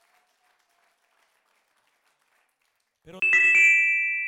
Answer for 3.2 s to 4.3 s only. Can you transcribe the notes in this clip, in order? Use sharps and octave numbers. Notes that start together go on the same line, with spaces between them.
E7
B6
E7
D7